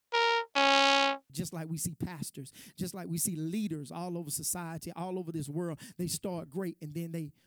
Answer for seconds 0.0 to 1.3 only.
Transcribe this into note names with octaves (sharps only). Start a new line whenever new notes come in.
A#4
C#4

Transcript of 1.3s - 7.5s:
Just like we see pastors, just like we see leaders all over society, all over this world. They start great and then they